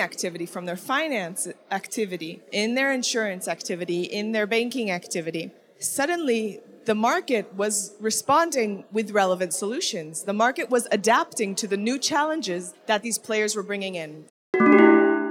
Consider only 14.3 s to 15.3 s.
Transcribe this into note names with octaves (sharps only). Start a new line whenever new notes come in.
F#4
A3
D4
G4
E4